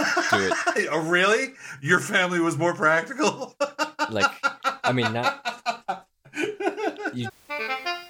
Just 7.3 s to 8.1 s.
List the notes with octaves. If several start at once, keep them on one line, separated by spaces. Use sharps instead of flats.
D4
A3
C4
F4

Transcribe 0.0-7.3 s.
do it oh, really? Your family was more practical? like I mean not you